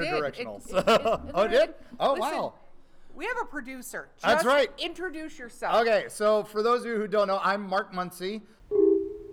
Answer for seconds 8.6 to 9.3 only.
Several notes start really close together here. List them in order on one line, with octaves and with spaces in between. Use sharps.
G#4 G4 E4